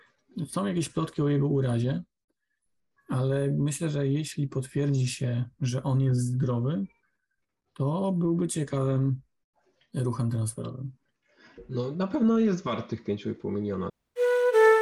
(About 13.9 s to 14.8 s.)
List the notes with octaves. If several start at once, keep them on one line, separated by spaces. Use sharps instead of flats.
B4
A4